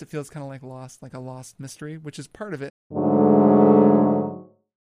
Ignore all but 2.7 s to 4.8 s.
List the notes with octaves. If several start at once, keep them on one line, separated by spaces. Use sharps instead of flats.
G#2 D3 F#3 G#3 A3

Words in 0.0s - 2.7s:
It feels kind of like lost, like a lost mystery, which is part of it,